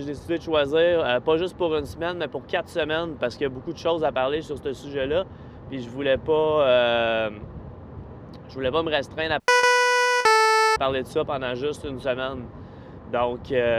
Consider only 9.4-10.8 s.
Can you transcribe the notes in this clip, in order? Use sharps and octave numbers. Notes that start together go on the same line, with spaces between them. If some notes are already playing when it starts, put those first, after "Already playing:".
B4
B4
A4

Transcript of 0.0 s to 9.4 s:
j'ai décidé de choisir, euh, pas juste pour une semaine, mais pour quatre semaines, parce qu'il y a beaucoup de choses à parler sur ce sujet-là. Puis je voulais pas, euh, je voulais pas me restreindre à